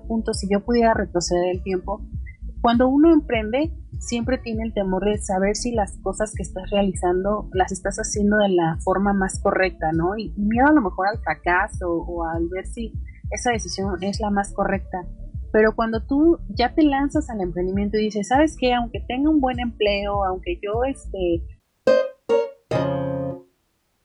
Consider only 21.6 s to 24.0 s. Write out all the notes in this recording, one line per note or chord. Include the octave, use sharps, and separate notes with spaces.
C5 D#5
A#4 C#5
F2 C#3 F3 D#5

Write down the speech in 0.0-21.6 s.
punto, si yo pudiera retroceder el tiempo, cuando uno emprende, siempre tiene el temor de saber si las cosas que estás realizando las estás haciendo de la forma más correcta, ¿no? Y miedo a lo mejor al fracaso o al ver si esa decisión es la más correcta. Pero cuando tú ya te lanzas al emprendimiento y dices, ¿sabes qué? Aunque tenga un buen empleo, aunque yo, este,